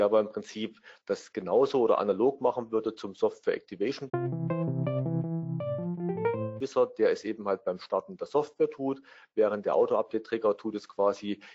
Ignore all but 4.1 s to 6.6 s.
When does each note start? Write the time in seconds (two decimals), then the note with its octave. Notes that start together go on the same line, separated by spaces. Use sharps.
4.13 C3 F4
4.32 E3
4.50 E3 C5
4.68 C3
4.87 C3 D5
5.06 E3
5.24 E3
5.42 C3
5.60 A2 D5
5.78 F3
5.97 F3 F4
6.09 G4
6.15 A2 A4
6.25 A#4
6.34 A2 C5